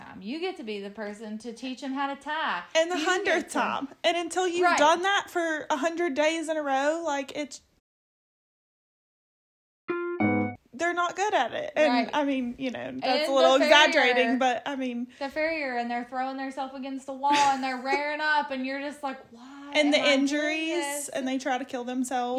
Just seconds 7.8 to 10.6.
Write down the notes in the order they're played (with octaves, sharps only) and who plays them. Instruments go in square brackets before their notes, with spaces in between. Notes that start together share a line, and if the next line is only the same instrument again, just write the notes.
[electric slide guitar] F4
[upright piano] G#2 B3 [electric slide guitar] F#5